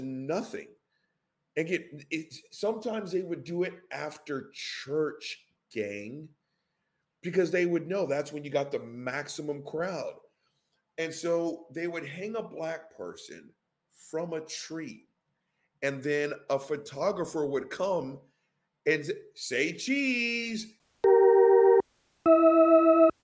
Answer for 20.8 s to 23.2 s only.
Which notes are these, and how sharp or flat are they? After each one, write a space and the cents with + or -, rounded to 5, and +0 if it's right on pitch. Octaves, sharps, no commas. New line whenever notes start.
G4 -20 A#4 +0
E4 +0 E5 -30